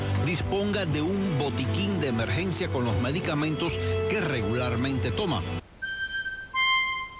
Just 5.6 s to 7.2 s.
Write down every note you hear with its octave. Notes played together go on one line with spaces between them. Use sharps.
G6
C6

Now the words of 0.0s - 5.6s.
Disponga de un botiquín de emergencia con los medicamentos que regularmente toma.